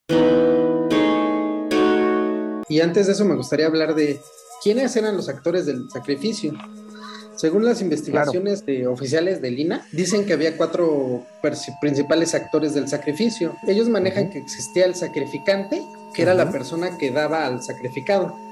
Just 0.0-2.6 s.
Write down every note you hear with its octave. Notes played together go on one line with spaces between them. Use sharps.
E3 B3 D#4
A3 D#4 G#4 C#5
A3 D#4 F#4 C#5